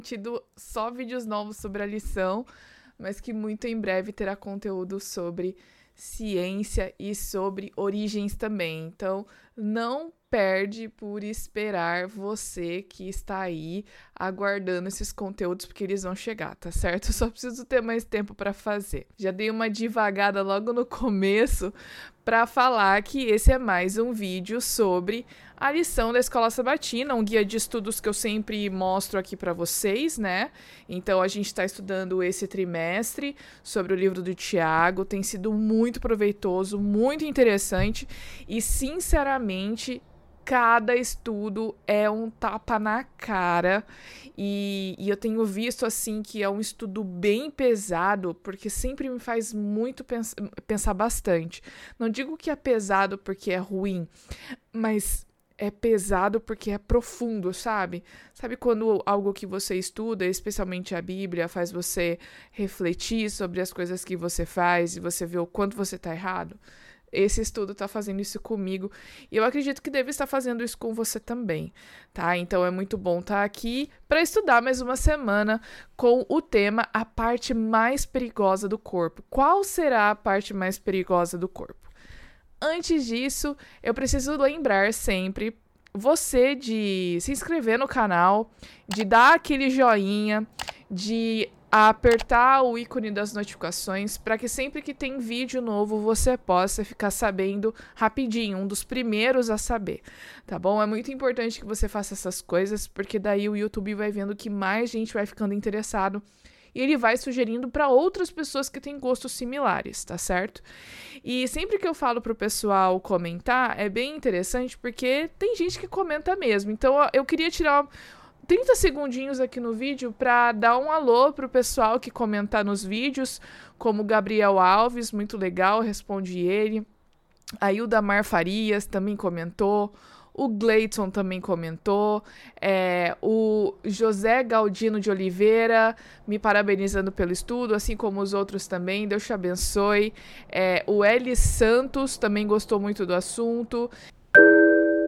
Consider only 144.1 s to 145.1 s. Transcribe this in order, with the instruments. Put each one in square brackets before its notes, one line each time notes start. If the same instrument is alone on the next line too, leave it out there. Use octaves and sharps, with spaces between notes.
[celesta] E4 G#4 B4 D5 G6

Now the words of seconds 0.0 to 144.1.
tido só vídeos novos sobre a lição, mas que muito em breve terá conteúdo sobre ciência e sobre origens também. Então, não perde por esperar você que está aí aguardando esses conteúdos porque eles vão chegar, tá certo? Eu só preciso ter mais tempo para fazer. Já dei uma divagada logo no começo para falar que esse é mais um vídeo sobre a lição da Escola Sabatina, um guia de estudos que eu sempre mostro aqui para vocês, né? Então a gente está estudando esse trimestre sobre o livro do Tiago, tem sido muito proveitoso, muito interessante e sinceramente cada estudo é um tapa na cara. E, e, eu tenho visto assim que é um estudo bem pesado, porque sempre me faz muito pens pensar bastante. Não digo que é pesado porque é ruim, mas é pesado porque é profundo, sabe? Sabe quando algo que você estuda, especialmente a Bíblia, faz você refletir sobre as coisas que você faz e você vê o quanto você tá errado? Esse estudo está fazendo isso comigo e eu acredito que deve estar fazendo isso com você também, tá? Então é muito bom estar tá aqui para estudar mais uma semana com o tema A parte mais perigosa do corpo. Qual será a parte mais perigosa do corpo? Antes disso, eu preciso lembrar sempre você de se inscrever no canal, de dar aquele joinha, de a apertar o ícone das notificações para que sempre que tem vídeo novo você possa ficar sabendo rapidinho, um dos primeiros a saber, tá bom? É muito importante que você faça essas coisas porque daí o YouTube vai vendo que mais gente vai ficando interessado e ele vai sugerindo para outras pessoas que têm gostos similares, tá certo? E sempre que eu falo pro pessoal comentar, é bem interessante porque tem gente que comenta mesmo. Então eu queria tirar 30 segundinhos aqui no vídeo para dar um alô pro pessoal que comenta nos vídeos, como Gabriel Alves, muito legal, responde ele. A Hilda Mar Farias também comentou. O Gleiton também comentou. É, o José Galdino de Oliveira me parabenizando pelo estudo, assim como os outros também. Deus te abençoe. É, o Eli Santos também gostou muito do assunto.